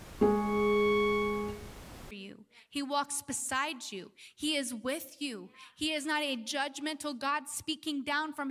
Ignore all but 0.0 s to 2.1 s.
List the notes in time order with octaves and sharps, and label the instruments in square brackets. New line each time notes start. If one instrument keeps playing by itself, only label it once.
[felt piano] G#3 G#4 [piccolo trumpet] C#6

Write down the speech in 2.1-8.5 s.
you. He walks beside you. He is with you. He is not a judgmental God speaking down from